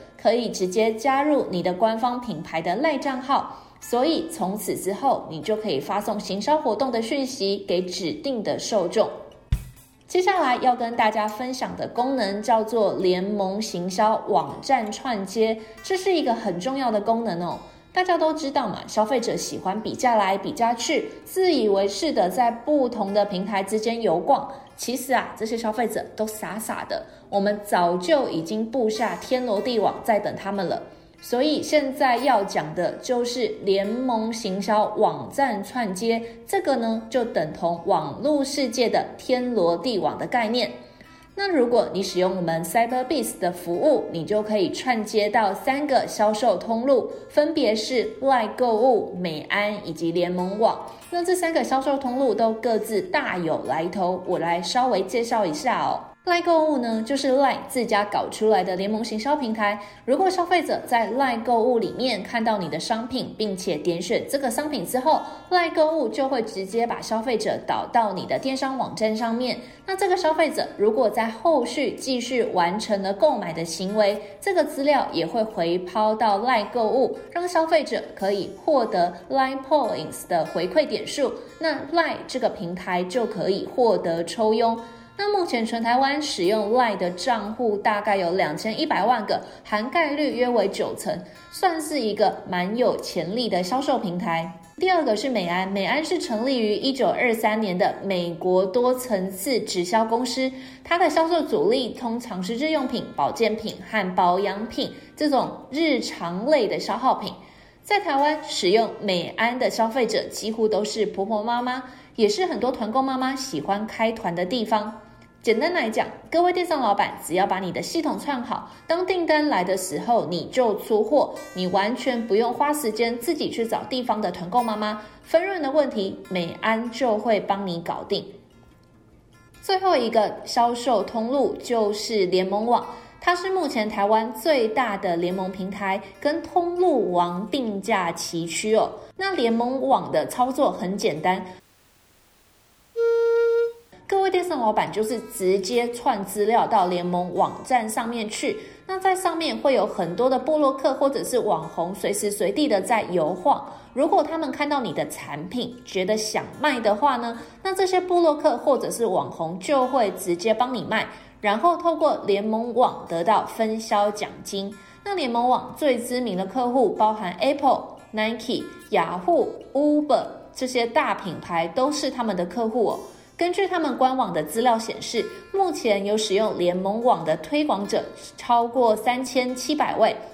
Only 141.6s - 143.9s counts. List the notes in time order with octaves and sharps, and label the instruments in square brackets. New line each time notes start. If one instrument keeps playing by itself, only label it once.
[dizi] A#4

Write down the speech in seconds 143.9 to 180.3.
各位电商老板就是直接串资料到联盟网站上面去，那在上面会有很多的部落客或者是网红随时随地的在游晃。如果他们看到你的产品，觉得想卖的话呢，那这些部落客或者是网红就会直接帮你卖，然后透过联盟网得到分销奖金。那联盟网最知名的客户包含 Apple、Nike、雅虎、Uber 这些大品牌都是他们的客户哦。根据他们官网的资料显示，目前有使用联盟网的推广者超过三千七百位，